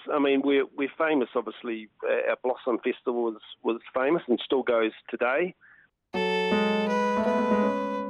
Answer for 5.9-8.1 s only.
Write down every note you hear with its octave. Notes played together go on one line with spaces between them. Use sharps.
F#3 A4
G#3
B4
A3
B3 B4
A3
G#3
C#4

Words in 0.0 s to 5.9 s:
I mean, we're we're famous. Obviously, our Blossom Festival was was famous and still goes today.